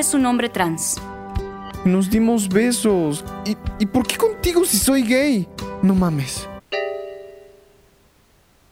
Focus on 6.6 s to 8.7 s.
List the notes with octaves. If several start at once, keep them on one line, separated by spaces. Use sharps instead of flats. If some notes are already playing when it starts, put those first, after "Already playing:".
G4 G#4 D5 E5 G5 A#6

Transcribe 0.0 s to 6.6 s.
es un hombre trans. Nos dimos besos. ¿Y, ¿Y por qué contigo si soy gay? No mames.